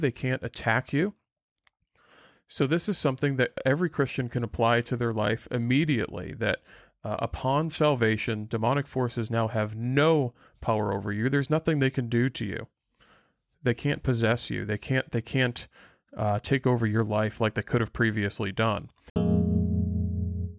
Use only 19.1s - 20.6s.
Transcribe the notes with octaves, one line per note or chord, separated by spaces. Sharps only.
F2 A2 G#3 A#3